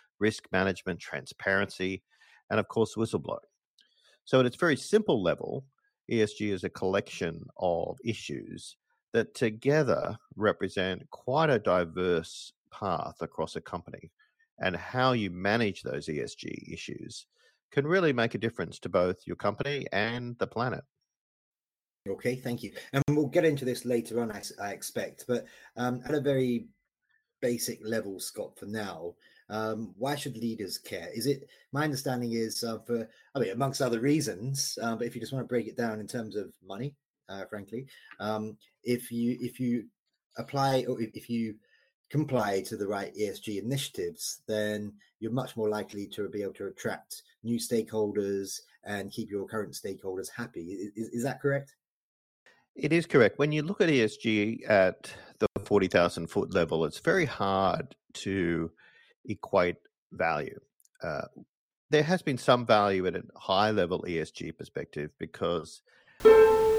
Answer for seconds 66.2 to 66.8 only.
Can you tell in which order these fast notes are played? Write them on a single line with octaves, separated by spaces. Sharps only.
A4 C5 A5